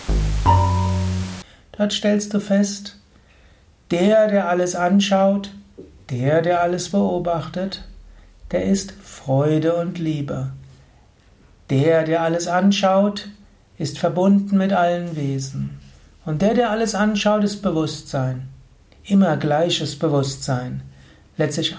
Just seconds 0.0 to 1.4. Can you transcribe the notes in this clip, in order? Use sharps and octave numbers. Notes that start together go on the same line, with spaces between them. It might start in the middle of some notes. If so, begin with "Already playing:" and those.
G#1
F#2 D5 A#5 B5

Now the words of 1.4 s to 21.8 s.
Dort stellst du fest, der, der alles anschaut, der, der alles beobachtet, der ist Freude und Liebe. Der, der alles anschaut, ist verbunden mit allen Wesen. Und der, der alles anschaut, ist Bewusstsein. Immer gleiches Bewusstsein. Letztlich